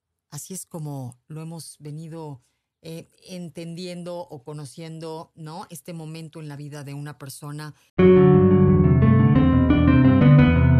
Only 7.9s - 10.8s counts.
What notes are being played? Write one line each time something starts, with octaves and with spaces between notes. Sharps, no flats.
F#2 F#3
D3
G2
D3
E2
C3
G2 A3
D3
E2 C4
B2
E2 D4
C3 C4
G2 C4
D3 B3
E2 B3
C3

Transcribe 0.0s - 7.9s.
Así es como lo hemos venido eh, entendiendo o conociendo, ¿no? Este momento en la vida de una persona